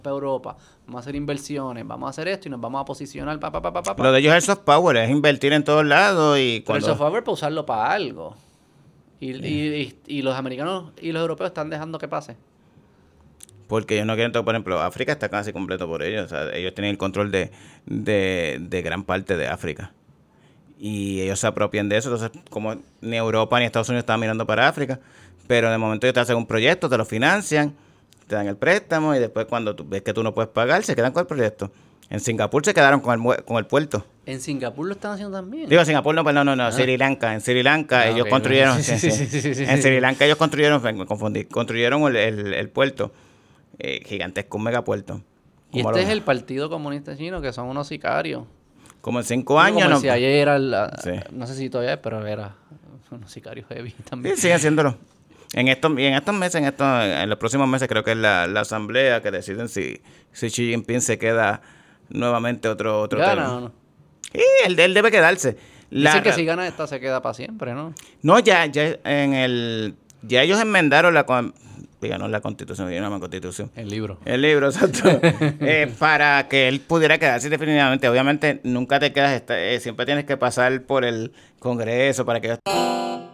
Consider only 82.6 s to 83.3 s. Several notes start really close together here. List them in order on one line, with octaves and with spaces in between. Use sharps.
G3 G#4 F3 B3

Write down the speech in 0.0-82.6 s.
para Europa, vamos a hacer inversiones, vamos a hacer esto y nos vamos a posicionar pa, pa, pa, pa. Lo de ellos es el soft power, es invertir en todos lados y Pero cuando... el software para usarlo para algo. Y, y, y- y los americanos y los europeos están dejando que pase. porque ellos no quieren todo, por ejemplo, África está casi completo por ellos, o sea, ellos tienen el control de, de, de gran parte de África. Y ellos se apropian de eso, entonces como ni Europa ni Estados Unidos estaban mirando para África, pero de momento ellos te hacen un proyecto, te lo financian, te dan el préstamo y después cuando tú ves que tú no puedes pagar, se quedan con el proyecto. En Singapur se quedaron con el, con el puerto. En Singapur lo están haciendo también. Digo, Singapur no, perdón, no, no, Sri Lanka. En Sri Lanka Ah, ellos construyeron, sí, sí, sí, sí. en. Sri Lanka ellos construyeron, me confundí, construyeron el, el- el puerto, eh, gigantesco, un megapuerto. y este es el Partido Comunista Chino, que son unos sicarios. Como en cinco años, Como ¿no? si ayer era, la- Sí. no sé si todavía pero era unos sicarios heavy también. Sí, siguen haciéndolo. En estos, y en estos meses, en estos, en los próximos meses, creo que es la, la asamblea que deciden si, si Xi Jinping se queda nuevamente otro, otro ¿Gana o no? Sí, él, él debe quedarse. La Dicen que si gana esta se queda para siempre, ¿no? No, ya, ya en el, ya ellos enmendaron la, no la constitución, yo no la constitución. El libro. El libro, exacto. Eh, para que él pudiera quedarse definitivamente. Obviamente, nunca te quedas, eh, siempre tienes que pasar por el Congreso para que ellos